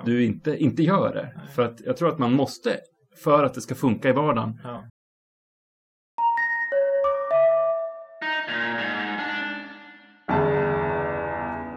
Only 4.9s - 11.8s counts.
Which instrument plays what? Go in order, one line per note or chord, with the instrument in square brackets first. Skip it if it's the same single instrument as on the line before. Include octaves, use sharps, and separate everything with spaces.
[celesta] A#5
A#6
C#5
D6
E5
[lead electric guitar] D#4
A#2
G#2
D4
[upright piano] G1 E2 C#3 A5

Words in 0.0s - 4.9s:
att du inte, inte gör det. Nej. För att jag tror att man måste, för att det ska funka i vardagen, Ja.